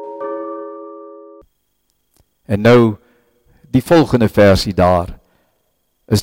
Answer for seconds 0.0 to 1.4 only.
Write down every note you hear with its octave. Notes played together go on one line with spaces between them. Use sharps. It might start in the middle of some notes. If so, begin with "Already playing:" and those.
Already playing: E4 G#4 C#5 A#5
E4 G#4 C#5 D6